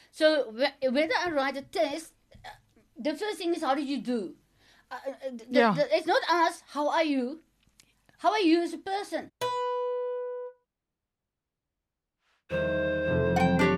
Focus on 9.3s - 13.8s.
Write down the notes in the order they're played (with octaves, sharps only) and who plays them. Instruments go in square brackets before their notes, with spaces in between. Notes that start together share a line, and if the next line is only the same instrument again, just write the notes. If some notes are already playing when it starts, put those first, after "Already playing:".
[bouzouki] B4
[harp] E2 D#3 G3 [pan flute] C5
[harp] F1 F2
[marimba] E3 F#3 C4 [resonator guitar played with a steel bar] F#5 G5
[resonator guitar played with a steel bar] D4 G4 C#5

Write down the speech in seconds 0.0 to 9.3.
So wh- whether I write a test, uh, the first thing is how did you do? Uh, uh, the- Yeah. the- it's not us, how are you? How are you as a person?